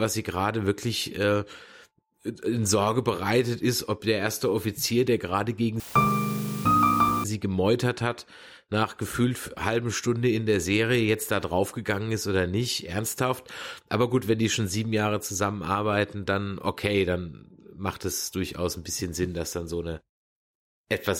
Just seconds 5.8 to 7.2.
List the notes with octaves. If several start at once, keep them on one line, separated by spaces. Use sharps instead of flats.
C3 D#3 G#3 D6
G#2 F3 A#3 D4 D#6
D6
D6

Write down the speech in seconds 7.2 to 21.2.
sie gemeutert hat, nach gefühlt halben Stunde in der Serie jetzt da draufgegangen ist oder nicht, ernsthaft. Aber gut, wenn die schon sieben Jahre zusammenarbeiten, dann okay, dann macht es durchaus ein bisschen Sinn, dass dann so eine etwas